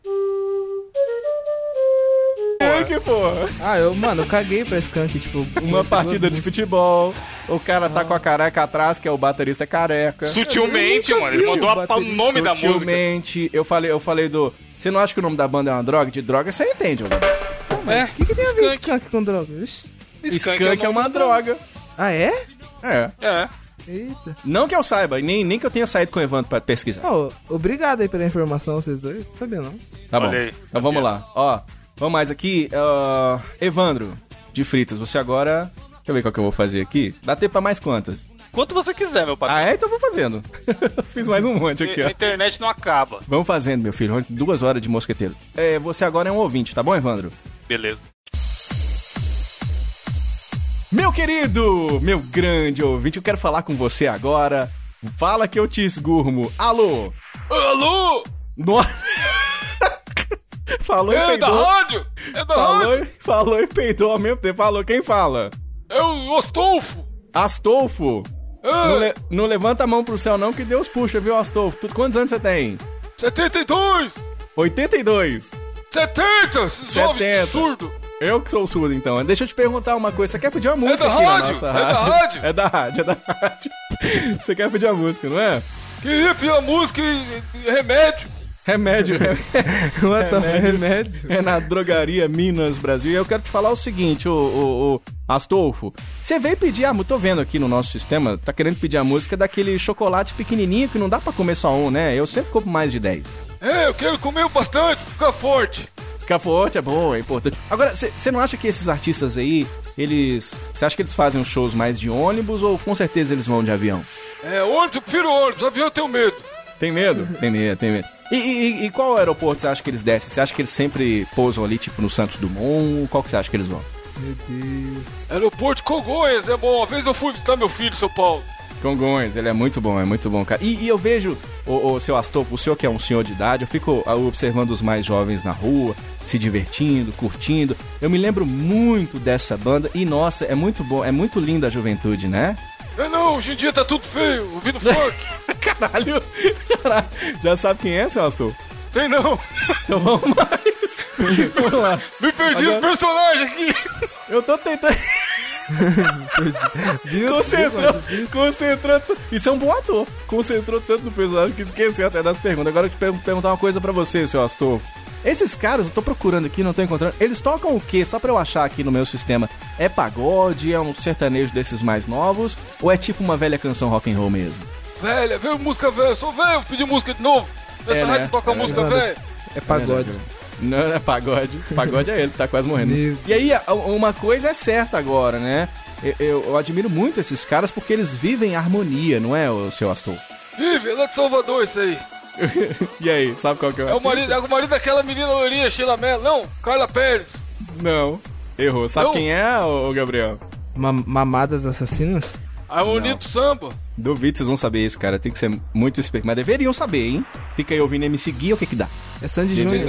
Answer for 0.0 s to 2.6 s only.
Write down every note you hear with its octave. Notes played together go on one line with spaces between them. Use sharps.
G4
C#5
A#4
D5
D5
C5
G#4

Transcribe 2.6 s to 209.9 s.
Skunk, porra. Ah, eu, mano, eu caguei pra Skunk, tipo... Uma partida de futebol, o cara tá com a careca atrás, que é o baterista careca. Sutilmente, mano. Ele mandou o o nome da música. Sutilmente, eu falei, eu falei do. Você não acha que o nome da banda é uma droga? De droga você entende, mano. É, O que, que tem a ver Skunk com droga? Ixi. Skunk, é, nome uma da droga. Ah, é? É. É. Eita. Não que eu saiba, nem, nem que eu tenha saído com o Evandro pra pesquisar. Ó, obrigado aí pela informação, vocês dois. Sabia não? Tá bom. Aí, então vamos lá. Ó, vamos mais aqui. ah, Evandro, de Fritas, você agora. Deixa eu ver qual que eu vou fazer aqui. Dá tempo pra mais quantas? Quanto você quiser, meu patrão. Ah, é? Então vou fazendo. Fiz mais um monte aqui, A ó. internet não acaba. Vamos fazendo, meu filho. Duas horas de mosqueteiro. É, você agora é um ouvinte, tá bom, Evandro? Beleza. Meu querido, meu grande ouvinte, eu quero falar com você agora. Fala que eu te esgurmo. Alô? Alô? Nossa! falou e É da peidou. rádio? É da Falou, rádio? falou e peidou ao mesmo tempo. Falou, quem fala? É o Ostolfo. Astolfo. É, Não, le- não levanta a mão pro céu não, que Deus puxa, viu, Astolfo? Tu- quantos anos você tem? 72. 82. 70. Esses jovens 70. surdo. Eu que sou surdo, então. Deixa eu te perguntar uma coisa. Você quer pedir uma música da aqui na rádio, é da rádio? rádio. É da rádio, é da rádio. Você quer pedir uma música, não é? Queria pedir música e e remédio. Remédio. Remédio. remédio? É na drogaria Minas Brasil. E eu quero te falar o seguinte, ô, ô, ô Astolfo. Você veio pedir a música. Tô vendo aqui no nosso sistema, tá querendo pedir a música daquele chocolate pequenininho que não dá pra comer só um, né? Eu sempre compro mais de 10. É, eu quero comer bastante, ficar forte. Ficar forte é bom, é importante. Agora, você não acha que esses artistas aí, eles. Você acha que eles fazem os shows mais de ônibus ou com certeza eles vão de avião? É, ônibus, eu prefiro ônibus, avião eu tenho medo. Tem medo? Tem medo, tem medo. E, e- e qual aeroporto você acha que eles descem? Você acha que eles sempre pousam ali, tipo, no Santos Dumont? Qual que você acha que eles vão? Meu Deus. Aeroporto de Congonhas é bom. Uma vez eu fui visitar meu filho em São Paulo. Congonhas, ele é muito bom, é muito bom, cara. E, e eu vejo, o, o seu Astolfo, o senhor que é um senhor de idade, eu fico ah, observando os mais jovens na rua, se divertindo, curtindo. Eu me lembro muito dessa banda e, nossa, é muito bom, é muito linda a juventude, né? É não, hoje em dia tá tudo feio, ouvindo funk. Caralho, caralho. Já sabe quem é, seu Astolfo? Sei não. Então vamos mais. vamos lá. Me perdi Agora- no personagem aqui. Eu tô tentando. Viu? Concentrou, concentrou. Isso é um bom ator. Concentrou tanto no personagem que esqueceu até das perguntas. Agora eu te per- perguntar uma coisa pra você, seu Astolfo. Esses caras, eu tô procurando aqui, não tô encontrando. Eles tocam o quê? Só pra eu achar aqui no meu sistema. É pagode? É um sertanejo desses mais novos? Ou é tipo uma velha canção rock and roll mesmo? Velha, veio música velha, sou velho, pedi música de novo. Nessa É, né? rádio toca É música verdade. velha. É pagode. Não, não é pagode. Pagode é ele, tá quase morrendo. E aí, uma coisa é certa agora, né? Eu, eu- eu admiro muito esses caras porque eles vivem em harmonia, não é, o seu Astolfo? Vive, é lá de Salvador isso aí. E aí, sabe qual que é? É o marido, é o marido daquela menina loirinha, Sheila Mello. Não, Carla Pérez. Não. Errou. Sabe Não. quem é, ô, ô Gabriel? Ma- mamadas assassinas? A Bonito Samba. Duvido vocês vão saber isso, cara. Tem que ser muito esperto. Mas deveriam saber, hein? Fica aí ouvindo MC Gui, o que que dá? É Sandy Júnior, né?